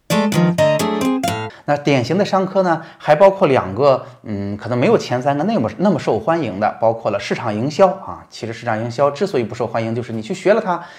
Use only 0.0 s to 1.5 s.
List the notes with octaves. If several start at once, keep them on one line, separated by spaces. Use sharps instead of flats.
G#3 A3 A4 D5
G2 D#3 F3
D3 A3 D#5 A#5
F#3 A3 D4 E4 G#4
C4 G#4
A2 F5